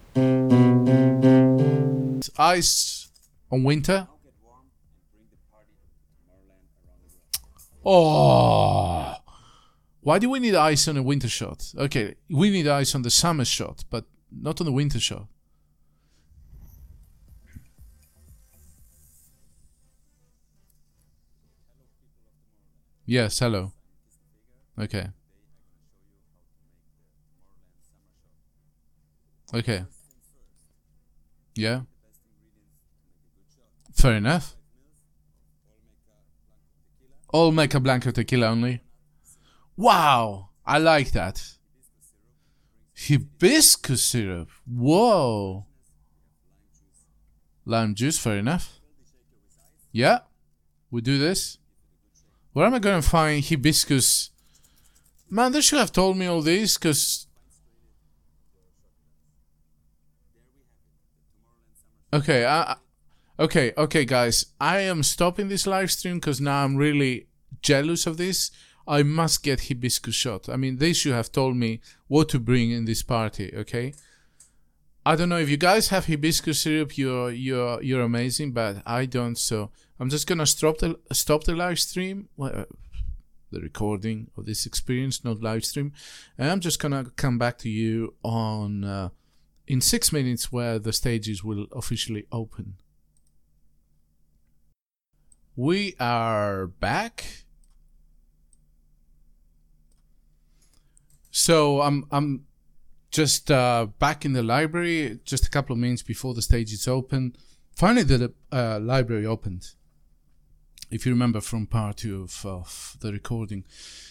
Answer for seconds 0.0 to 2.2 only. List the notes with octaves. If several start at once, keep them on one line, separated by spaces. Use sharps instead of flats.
C3
B2
C3
C3
D3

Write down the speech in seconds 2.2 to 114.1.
ice on winter? Oh. Why do we need ice on a winter shot? Okay, we need ice on the summer shot, but not on the winter shot. Yes, hello. Okay. Okay. Yeah. Fair enough. Olmeca Blanco tequila only. Wow, I like that. Hibiscus syrup. Whoa. Lime juice, fair enough. Yeah, we do this. Where am I to find hibiscus? Man, they should have told me all this, because. Okay, I- okay, okay, guys. I am stopping this live stream because now I'm really jealous of this. I must get hibiscus shot. I mean, they should have told me what to bring in this party. Okay. I don't know if you guys have hibiscus syrup. You're you're you're amazing, but I don't. So I'm just gonna stop the stop the live stream, well, uh, the recording of this experience, not live stream, and I'm just gonna come back to you on uh, in six minutes where the stages will officially open. We are back. So I'm I'm just uh, back in the library, just a couple of minutes before the stage is open. Finally, the uh, library opened. If you remember from part two of, of the recording,